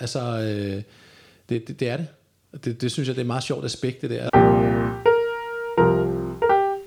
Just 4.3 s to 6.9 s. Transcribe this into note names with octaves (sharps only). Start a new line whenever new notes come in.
C2 A#2 F3 G4
A#4
C2 C3 F3 A#4
A#4
G4